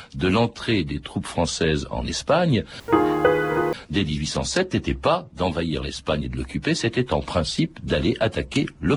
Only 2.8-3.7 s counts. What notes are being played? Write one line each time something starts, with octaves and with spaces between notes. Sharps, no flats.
A#4
D#2 D#3 F4 G#4
G#4 B4
A#4
F4 G#4